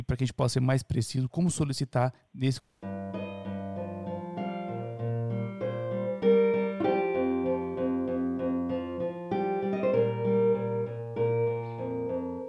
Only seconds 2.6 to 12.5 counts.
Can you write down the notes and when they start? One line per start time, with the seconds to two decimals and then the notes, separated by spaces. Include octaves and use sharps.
2.83 G2
3.14 G2 D#5
3.45 G2
3.76 F3
4.06 F3
4.37 G3 F5
4.68 A#2
4.99 A#2
5.30 G3
5.61 A#2 C5
5.91 G3
6.22 G3 A#4
6.54 G3
6.80 F4
6.84 F3 G4
7.15 F2
7.46 F3
7.77 F2
8.08 F2
8.39 F2
8.69 F3
9.00 F3
9.31 G3 G4
9.62 G3
9.73 D#5
9.83 C5
9.93 A#2 A#4
10.25 G3
10.55 A#2
10.86 A#2
11.16 A#2 A#4
11.47 A#2
11.78 F2
12.09 F2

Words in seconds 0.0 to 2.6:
para que a gente possa ser mais preciso, como solicitar, nesse